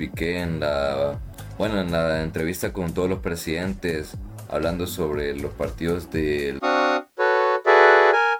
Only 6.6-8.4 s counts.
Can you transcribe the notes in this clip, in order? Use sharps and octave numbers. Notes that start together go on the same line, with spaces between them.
C4 D4 F#4 F5 C#6 D#6
F#4 A4 B4 C#5
F#4 G#4 A4 B4 D5 E5
A#4 G#5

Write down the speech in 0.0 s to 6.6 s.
piqué en la, bueno, en la entrevista con todos los presidentes hablando sobre los partidos del